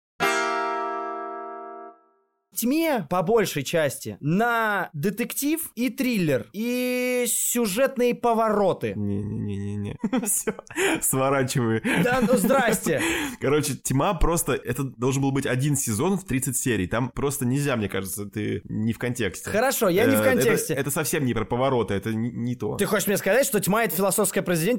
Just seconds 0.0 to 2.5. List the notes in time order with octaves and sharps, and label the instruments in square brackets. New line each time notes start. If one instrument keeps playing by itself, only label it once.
[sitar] A#3 E4 G4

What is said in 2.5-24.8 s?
тьме, по большей части, на детектив и триллер, и сюжетные повороты. Не-не-не-не-не. Все, сворачивай. Да, ну здрасте. Короче, тьма просто... Это должен был быть один сезон в 30 серий. Там просто нельзя, мне кажется, ты не в контексте. Хорошо, я не в Э, это- контексте. Это, совсем не про повороты, это не, не то. Ты хочешь мне сказать, что тьма это философское произведение